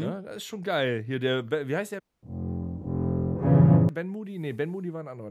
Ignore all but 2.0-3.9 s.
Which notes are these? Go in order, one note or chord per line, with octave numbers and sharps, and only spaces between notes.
F1
F1
E2 G2 A#2 C#3 E3 F3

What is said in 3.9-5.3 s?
Ben Moody? Nee, Ben Moody war ein anderer.